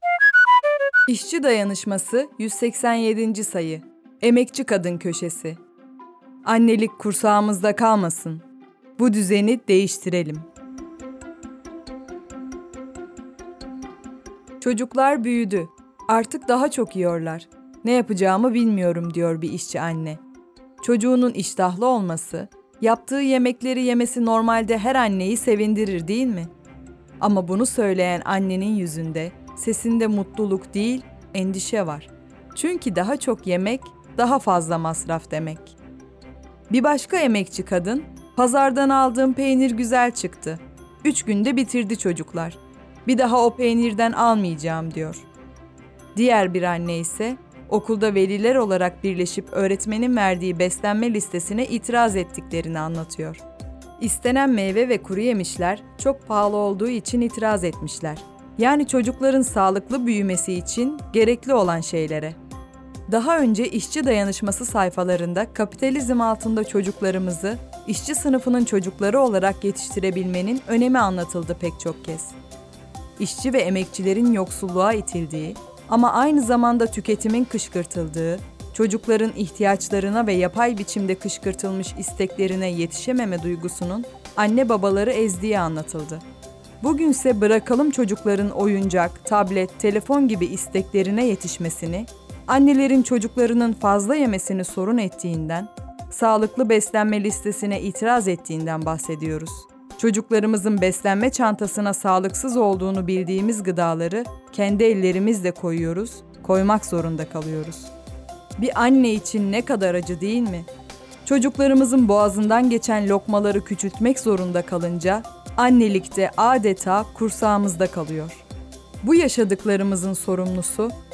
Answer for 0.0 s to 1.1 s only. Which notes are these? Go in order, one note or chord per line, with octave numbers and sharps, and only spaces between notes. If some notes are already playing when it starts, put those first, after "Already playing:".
F5
G#6
F#6
B5
D5
C#5
F#6